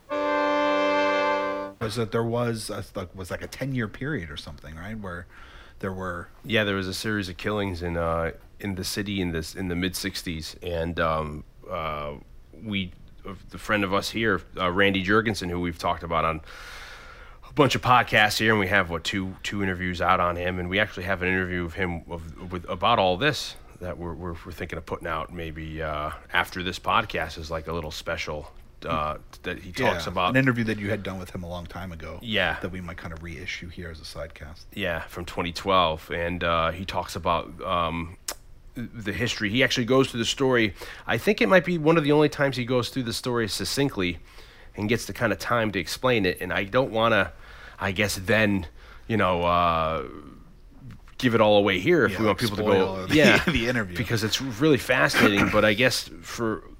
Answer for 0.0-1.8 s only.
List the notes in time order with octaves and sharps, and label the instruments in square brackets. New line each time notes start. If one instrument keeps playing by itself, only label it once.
[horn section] G2 D4 C5